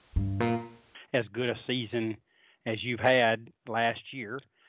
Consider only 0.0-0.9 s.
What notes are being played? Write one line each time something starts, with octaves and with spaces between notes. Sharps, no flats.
G2
A#2